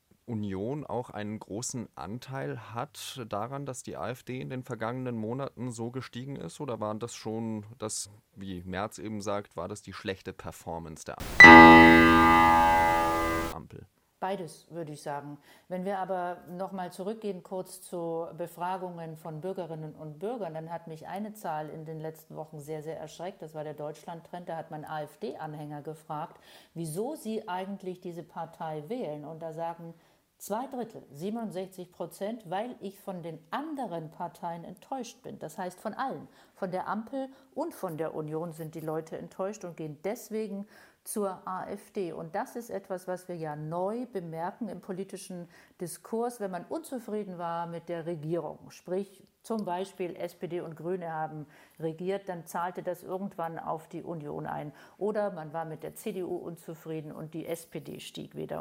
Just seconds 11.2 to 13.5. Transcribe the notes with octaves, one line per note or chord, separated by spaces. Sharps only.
E2 B6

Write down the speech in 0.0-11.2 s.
Union auch einen großen Anteil hat daran, dass die AfD in den vergangenen Monaten so gestiegen ist? Oder war das schon das, wie Merz eben sagt, war das die schlechte Performance der